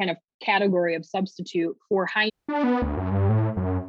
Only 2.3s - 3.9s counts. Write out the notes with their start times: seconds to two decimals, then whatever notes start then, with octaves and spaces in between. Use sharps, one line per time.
2.48 D4
2.64 B3
2.82 D2
2.97 F#2
3.11 G2
3.29 A2
3.57 F#2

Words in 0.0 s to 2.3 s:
kind of category of substitute for high